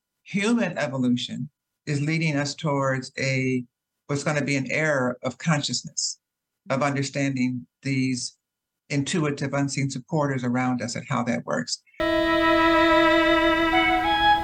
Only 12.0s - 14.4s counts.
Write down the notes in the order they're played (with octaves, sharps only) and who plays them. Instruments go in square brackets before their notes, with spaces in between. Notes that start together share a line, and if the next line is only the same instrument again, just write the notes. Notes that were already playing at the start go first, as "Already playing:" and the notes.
Already playing: [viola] E4 [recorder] D#5
[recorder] F#5
G#5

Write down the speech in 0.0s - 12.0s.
Human evolution is leading us towards a what's going to be an era of consciousness, of understanding these intuitive, unseen supporters around us and how that works